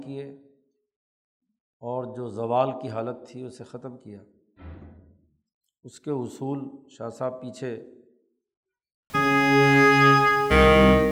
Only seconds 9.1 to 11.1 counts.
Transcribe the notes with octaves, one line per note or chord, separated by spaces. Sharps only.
C#3 G#4
C2 D#3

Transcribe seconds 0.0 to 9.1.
کیے اور جو زوال کی حالت تھی اسے ختم کیا۔ اس کے اصول شاہ صاحب پیچھے